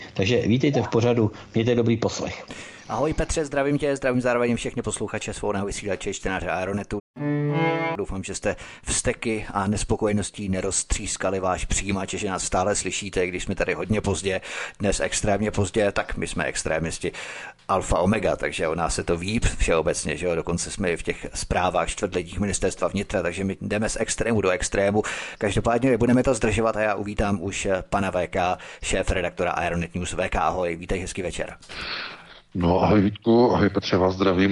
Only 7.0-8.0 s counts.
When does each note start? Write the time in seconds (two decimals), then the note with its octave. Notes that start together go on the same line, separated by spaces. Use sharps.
7.17 D3
7.52 E3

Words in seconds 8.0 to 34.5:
Doufám, že jste vsteky a nespokojeností neroztřískali váš přijímač, že nás stále slyšíte, když jsme tady hodně pozdě, dnes extrémně pozdě, tak my jsme extrémisti alfa omega, takže o nás se to ví všeobecně, že jo, dokonce jsme i v těch zprávách čtvrtletích ministerstva vnitra, takže my jdeme z extrému do extrému. Každopádně nebudeme to zdržovat a já uvítám už pana VK, šéf redaktora Aeronet News. VK, ahoj, vítej, hezký večer. No ahoj Vítku, ahoj Petře, vás zdravím.